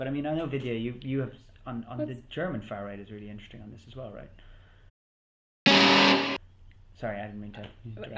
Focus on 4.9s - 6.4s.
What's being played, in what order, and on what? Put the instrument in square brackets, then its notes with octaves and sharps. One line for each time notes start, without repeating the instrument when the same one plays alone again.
[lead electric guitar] G3 C#4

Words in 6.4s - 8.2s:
Sorry, I didn't mean to.